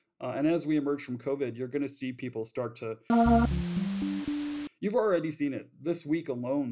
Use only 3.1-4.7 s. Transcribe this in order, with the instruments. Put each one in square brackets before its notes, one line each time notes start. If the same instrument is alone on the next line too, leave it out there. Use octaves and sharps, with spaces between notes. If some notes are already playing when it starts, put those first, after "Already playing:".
Already playing: [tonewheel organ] A#3
[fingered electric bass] C#2
F3
G3
D4
D4